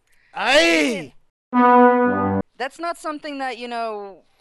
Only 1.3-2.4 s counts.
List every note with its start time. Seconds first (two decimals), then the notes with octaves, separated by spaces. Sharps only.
1.53 B3
2.06 G2